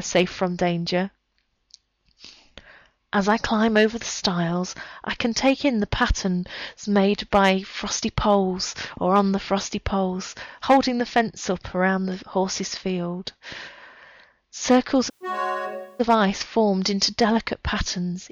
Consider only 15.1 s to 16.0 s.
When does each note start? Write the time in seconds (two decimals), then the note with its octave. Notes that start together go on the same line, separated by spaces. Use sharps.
15.23 F#4
15.28 G#3
15.33 C#5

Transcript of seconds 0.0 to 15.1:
safe from danger. As I climb over the stiles, I can take in the patterns made by frosty poles or on the frosty poles, holding the fence up around the horses' field. Circles